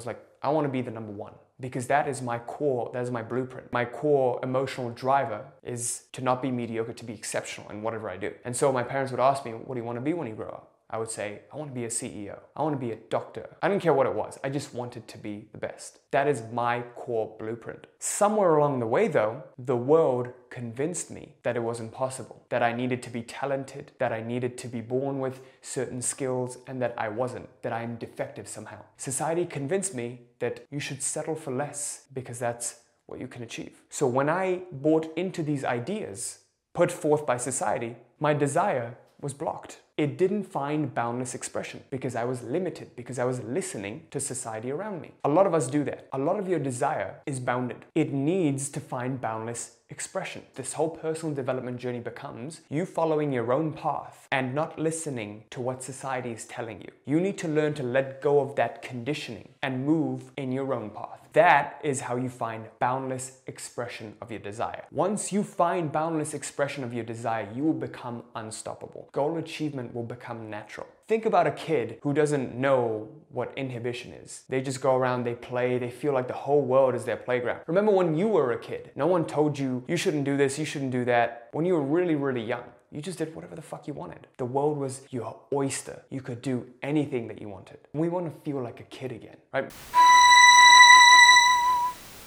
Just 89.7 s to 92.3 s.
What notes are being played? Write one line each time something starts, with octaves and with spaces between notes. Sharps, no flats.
B5 B6